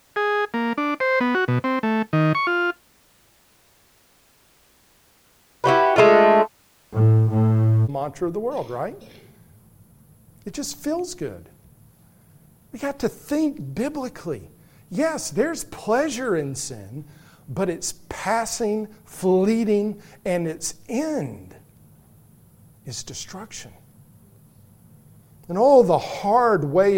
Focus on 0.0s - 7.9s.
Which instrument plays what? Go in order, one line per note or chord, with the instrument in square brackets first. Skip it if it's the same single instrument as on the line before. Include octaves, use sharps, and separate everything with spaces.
[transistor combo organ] G#4
A#3
D4
C5
B3
F#4
B2
C4
A3
D#3
C#6
F4
[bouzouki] E4 F#4 G4 B4
G#3 A3 D4 F4
[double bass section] A2
A2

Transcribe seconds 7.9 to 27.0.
mantra of the world, right? It just feels good. We got to think biblically. Yes, there's pleasure in sin, but it's passing, fleeting, and its end is destruction. And all the hard way